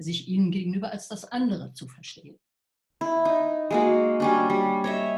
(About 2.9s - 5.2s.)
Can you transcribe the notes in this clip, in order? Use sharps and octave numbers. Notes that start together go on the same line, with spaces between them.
E4
D#4
G#3 A#3 F#4
G3 C#4 D4
G3
C#5 D#5 E5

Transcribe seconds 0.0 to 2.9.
sich ihnen gegenüber als das andere zu verstehen.